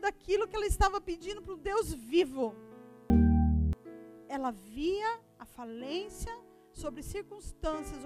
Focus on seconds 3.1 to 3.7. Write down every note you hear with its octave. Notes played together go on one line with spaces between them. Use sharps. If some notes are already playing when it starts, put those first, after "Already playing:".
Already playing: D#2 D#3 G3 A#3 G5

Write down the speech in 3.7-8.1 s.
ela via a falência sobre circunstâncias